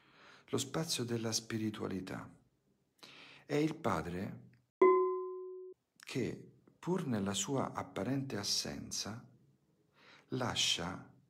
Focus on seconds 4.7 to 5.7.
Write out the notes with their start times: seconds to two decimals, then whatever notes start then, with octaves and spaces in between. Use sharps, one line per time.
4.82 F#4